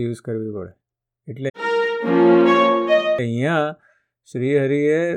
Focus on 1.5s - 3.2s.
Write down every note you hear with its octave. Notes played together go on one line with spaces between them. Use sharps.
A#4
F3 A#3 C#4
C#5
D#5